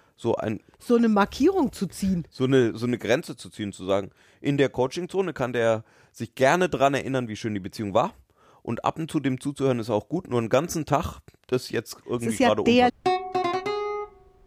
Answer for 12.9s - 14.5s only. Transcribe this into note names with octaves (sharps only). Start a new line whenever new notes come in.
F#4
F#4
F4
F#4
G#4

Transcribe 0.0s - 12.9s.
so ein, So eine Markierung zu ziehen. so eine, so eine Grenze zu ziehen, zu sagen, in der Coaching-Zone kann der sich gerne dran erinnern, wie schön die Beziehung war. Und ab und zu dem zuzuhören ist auch gut. Nur einen ganzen Tag, das jetzt irgendwie ist ja gerade der.